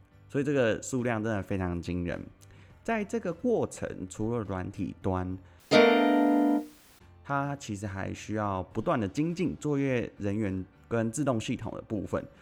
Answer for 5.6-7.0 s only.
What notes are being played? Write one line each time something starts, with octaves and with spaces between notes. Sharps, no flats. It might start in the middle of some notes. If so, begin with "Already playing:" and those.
A3 B3 D4 A#4 D#5 F5